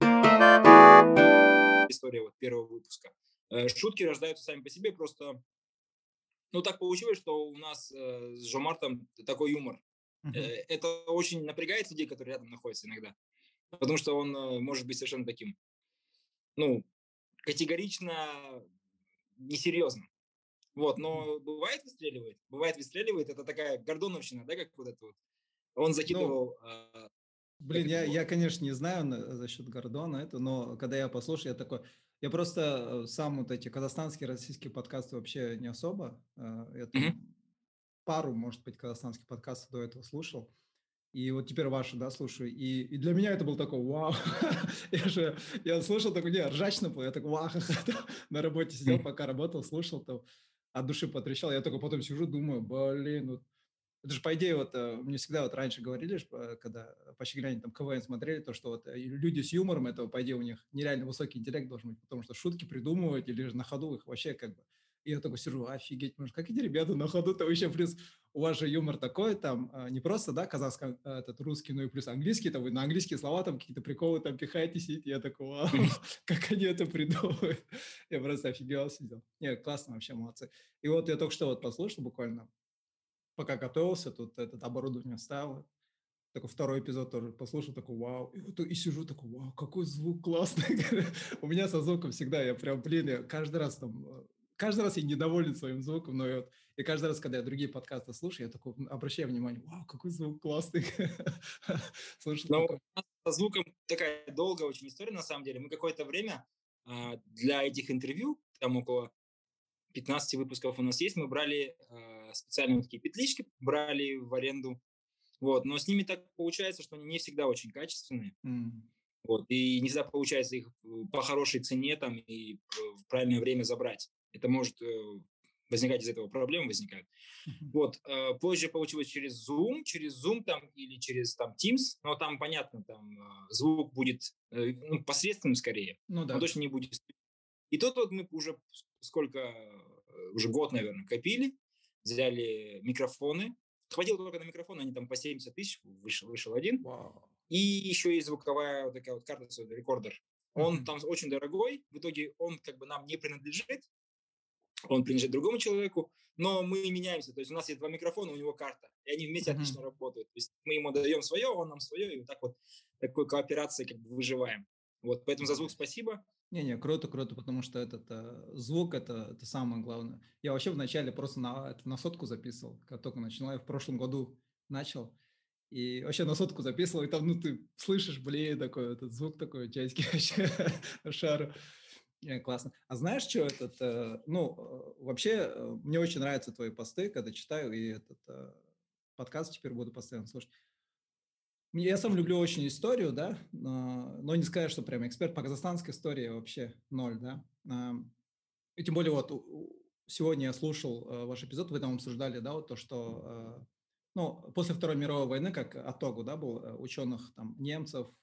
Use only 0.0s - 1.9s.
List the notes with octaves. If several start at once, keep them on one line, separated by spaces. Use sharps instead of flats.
A#3 C5 D5
A3 D#5 E5 C6
F4 D5 G6
E3 B3 F#4 G#4 B4 D5
G3 D4 G5